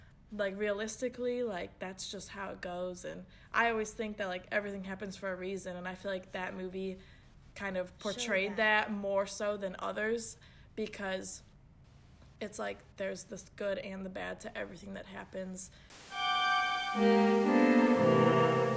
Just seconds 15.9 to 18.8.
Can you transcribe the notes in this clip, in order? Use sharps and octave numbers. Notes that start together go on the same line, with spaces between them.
F#5 G5 D6 G6
G#3 A#3 G4
A#3 B3 D4 A4 C5
A2 C3 E3 A#3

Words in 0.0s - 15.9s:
like realistically like that's just how it goes. And i always think that like everything happens for a reason and i feel like that movie kind of portrayed that. that more so than others because it's like there's this good and the bad to everything that happens.